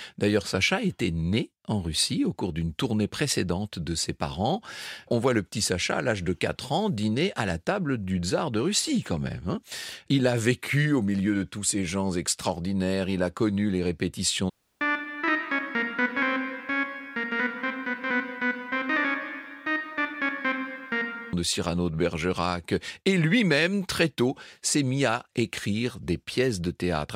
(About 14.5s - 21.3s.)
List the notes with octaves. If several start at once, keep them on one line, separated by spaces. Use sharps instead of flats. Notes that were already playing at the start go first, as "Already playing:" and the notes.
D4
E4
D#4
C#4
A#3
B3
C#4
C4
C#4
A#3
A#3
B3
C4
B3
C4
B3
B3
C4
D#4
D4
C#4
D#4
D4
C#4
C4
A#3